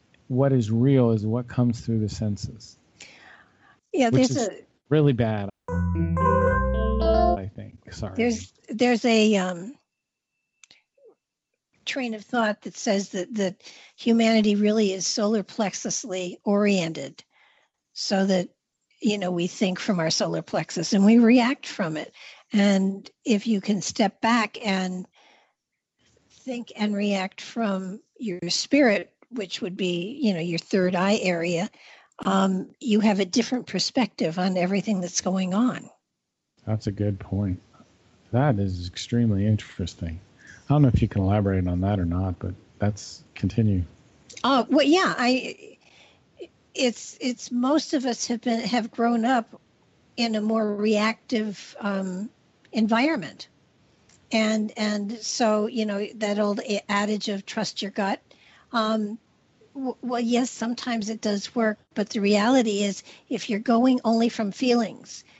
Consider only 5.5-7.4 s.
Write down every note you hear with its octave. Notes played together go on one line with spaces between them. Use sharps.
F2 B4
E3
C5
G3 B4
C5
B4
B1 C5
A3
A3 E4
F4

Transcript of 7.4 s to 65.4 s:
I think. Sorry. There's there's a um, train of thought that says that that humanity really is solar plexusly oriented, so that you know we think from our solar plexus and we react from it and if you can step back and think and react from your spirit which would be you know your third eye area um, you have a different perspective on everything that's going on. That's a good point. That is extremely interesting. I don't know if you can elaborate on that or not but that's continue. Oh well yeah i it's it's most of us have been have grown up in a more reactive um, environment, and and so you know that old adage of trust your gut. Um, w- well, yes, sometimes it does work, but the reality is, if you're going only from feelings